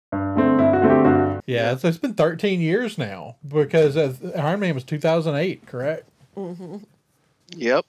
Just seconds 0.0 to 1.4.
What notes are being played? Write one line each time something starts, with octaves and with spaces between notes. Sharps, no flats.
G2
D3 A3 C4
G2 E4
F#4
D3 A3 C4
G4
G2 F#4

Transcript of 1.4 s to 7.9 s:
Yeah, It's, it's been thirteen years now because uh, Iron Man was two thousand eight, correct? Yep.